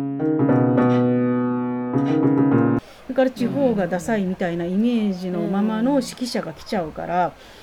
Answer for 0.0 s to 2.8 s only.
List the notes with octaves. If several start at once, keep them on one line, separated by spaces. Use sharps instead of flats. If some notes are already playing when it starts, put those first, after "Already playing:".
Already playing: C#3
D#3
C#3
B2
B2
C#3
D#3
C#3
C#3
A#2